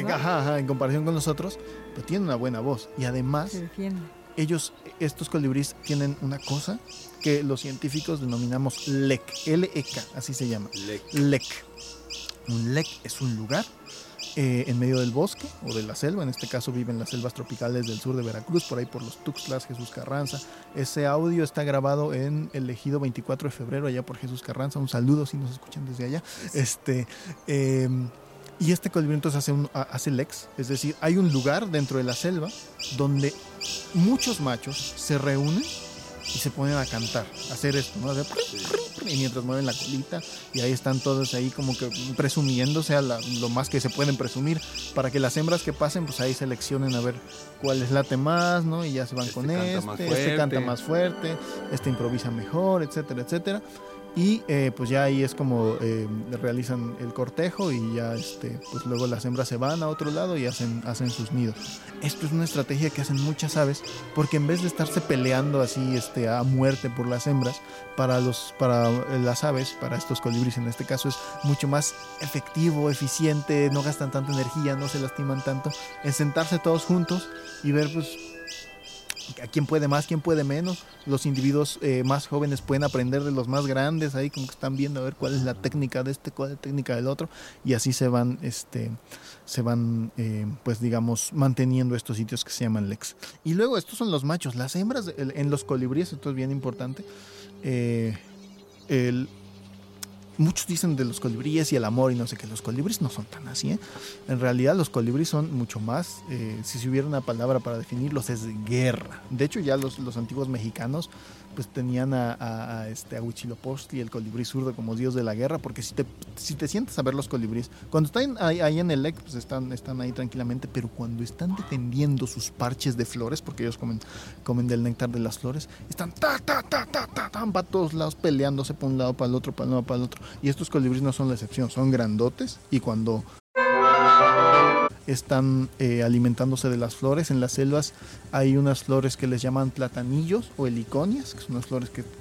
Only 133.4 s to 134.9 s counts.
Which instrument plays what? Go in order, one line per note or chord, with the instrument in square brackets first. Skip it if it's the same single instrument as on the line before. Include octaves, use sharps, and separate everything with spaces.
[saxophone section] B3 C5
C3
E5
B3 F5
C3 E5
C3 D5
E3 E5
D3 D5
B3